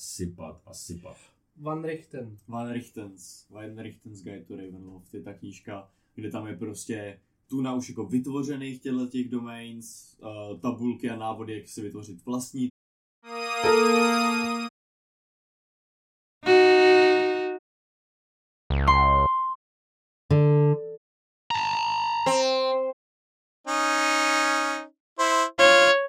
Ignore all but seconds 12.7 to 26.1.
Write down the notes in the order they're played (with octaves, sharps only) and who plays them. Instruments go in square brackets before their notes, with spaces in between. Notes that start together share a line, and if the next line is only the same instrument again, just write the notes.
[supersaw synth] A#3 D#6 D#7
[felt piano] A4 A#4
[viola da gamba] D#4 F#4
[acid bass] C#2
[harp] C6
[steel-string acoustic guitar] D3
[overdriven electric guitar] A5 A#5
[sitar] C4
[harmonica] C#4 D#4
E4 C5
[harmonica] F4 [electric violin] C#5